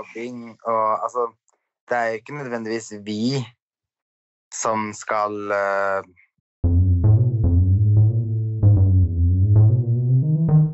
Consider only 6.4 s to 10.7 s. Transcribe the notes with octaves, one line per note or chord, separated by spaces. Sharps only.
F2
F#2
F2
A2
B2
A2
F2
F#2
G2
A2
G#2
A2
A#2
A2
G#2
G2
F#2
E2
F2
F#2
G#2
A2
B2
A#2
B2
C3
D#3
E3
D#3